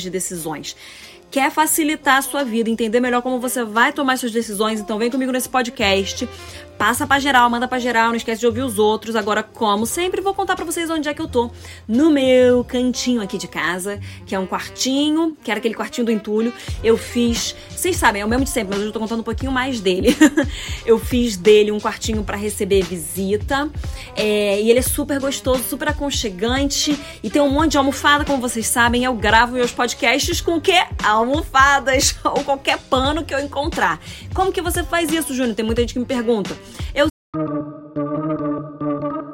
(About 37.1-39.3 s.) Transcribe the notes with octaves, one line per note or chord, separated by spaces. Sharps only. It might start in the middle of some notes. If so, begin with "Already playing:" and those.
D#3 D#4
D3 D4
D3 D4
D#3 D#4
D3 D4
D3 D4
D4
D#4